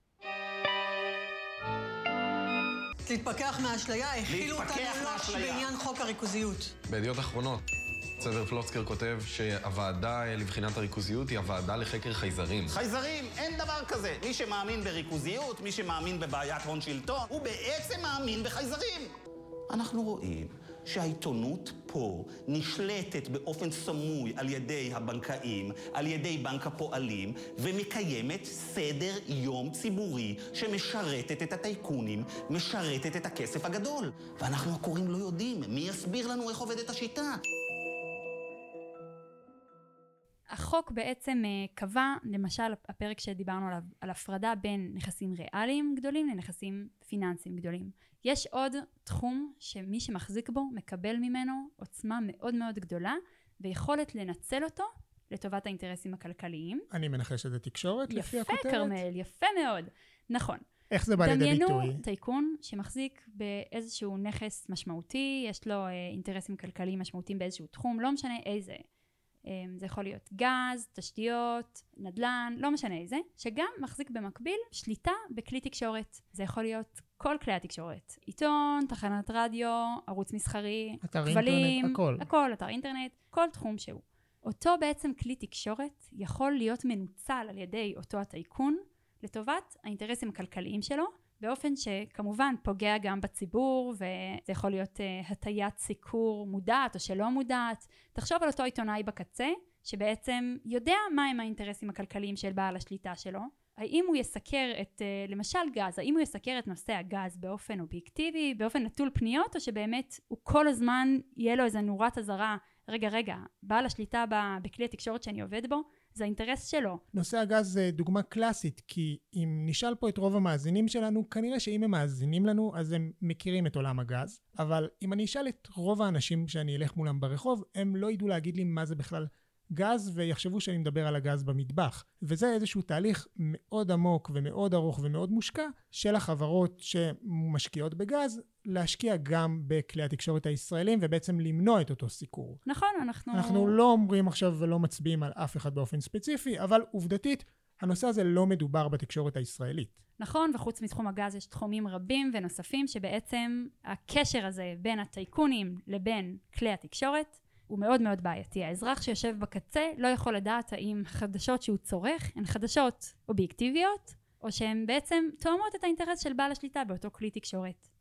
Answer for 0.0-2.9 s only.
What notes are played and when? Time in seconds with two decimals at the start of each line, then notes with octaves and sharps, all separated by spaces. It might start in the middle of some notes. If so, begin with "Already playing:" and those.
0.23 G3 G4 D#5
0.65 D5 B5
1.61 A1 A4 A5 F6
2.06 G3 B3 D4 F5
2.47 D#6